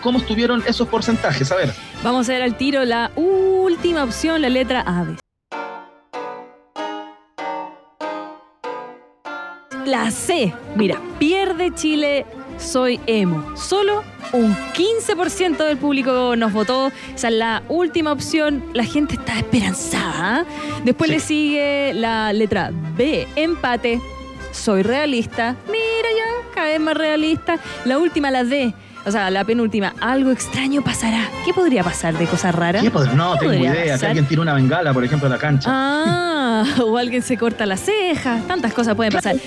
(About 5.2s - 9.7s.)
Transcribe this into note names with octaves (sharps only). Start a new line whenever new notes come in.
F#3 A#3 D4 F4
D3 F#3 B3
G#3 D#4 G#4
D#3 F#3 D4
F3 G#3 D#4
D3 F3 B3
F#3 D4 F4